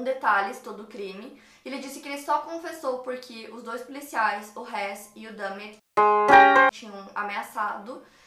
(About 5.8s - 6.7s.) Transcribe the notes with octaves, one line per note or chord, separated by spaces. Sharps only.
G#3
C#4 G4 G5 A#5
C5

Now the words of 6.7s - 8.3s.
tinham ameaçado